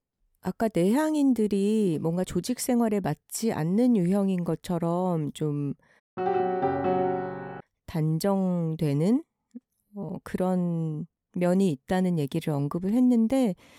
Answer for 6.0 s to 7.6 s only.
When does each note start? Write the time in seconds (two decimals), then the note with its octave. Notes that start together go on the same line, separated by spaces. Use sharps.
6.17 F#3 F#4
6.26 G4
6.34 F#4
6.40 F#3
6.62 F#1 G4
6.84 F#3 F#4